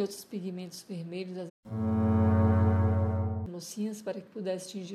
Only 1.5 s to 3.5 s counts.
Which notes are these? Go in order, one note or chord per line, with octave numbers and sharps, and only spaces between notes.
F#2 A2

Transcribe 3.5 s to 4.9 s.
mocinhas para que pudesse atingir